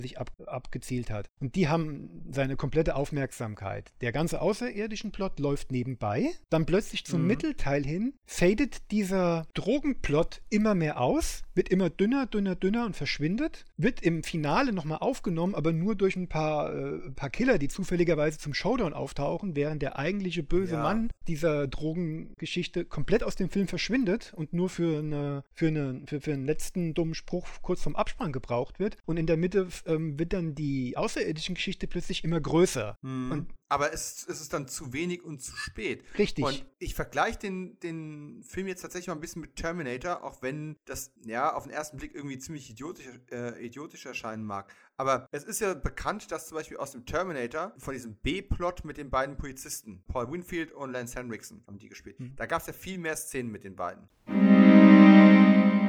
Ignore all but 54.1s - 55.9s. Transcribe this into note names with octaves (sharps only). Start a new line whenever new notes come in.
G3 G#3 C4 D#4